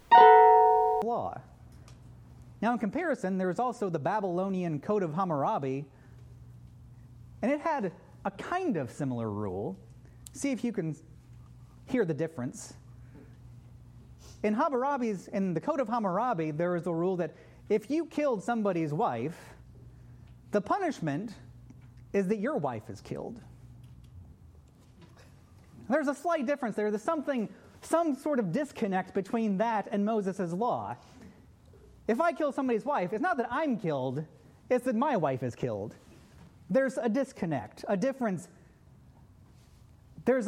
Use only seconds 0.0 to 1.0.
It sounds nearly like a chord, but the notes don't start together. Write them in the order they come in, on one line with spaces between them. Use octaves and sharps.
A#5 F#5 B4 A4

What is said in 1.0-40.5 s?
law. Now, in comparison, there is also the Babylonian Code of Hammurabi, and it had a kind of similar rule. See if you can hear the difference. In Hammurabi's, in the Code of Hammurabi, there is a rule that if you killed somebody's wife, the punishment is that your wife is killed. There's a slight difference there. There's something, some sort of disconnect between that and Moses' law. If I kill somebody's wife, it's not that I'm killed, it's that my wife is killed. There's a disconnect, a difference. There's